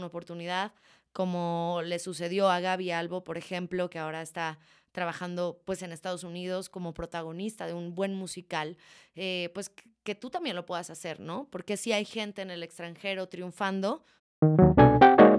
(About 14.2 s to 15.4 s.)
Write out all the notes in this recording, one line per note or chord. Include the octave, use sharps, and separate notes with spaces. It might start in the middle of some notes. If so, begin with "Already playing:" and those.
D#3
D#2 F#3
C2 B2 D4 A4 G#5
C4 G4 F#5 G5
G#3 A#3 D#4 F#4 C#5 D5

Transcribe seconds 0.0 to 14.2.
oportunidad, como le sucedió a Gaby Albo, por ejemplo, que ahora está trabajando pues en Estados Unidos como protagonista de un buen musical, eh, pues que, tú también lo puedas hacer, ¿no? Porque si hay gente en el extranjero triunfando,